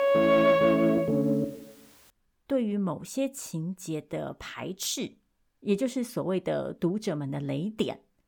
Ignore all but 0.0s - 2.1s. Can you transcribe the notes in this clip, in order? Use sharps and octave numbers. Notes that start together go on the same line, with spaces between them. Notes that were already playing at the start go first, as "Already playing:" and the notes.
Already playing: C#5
E3 A3 C#4 E4
E3 A3 C#4 E4
D3 A3 C#4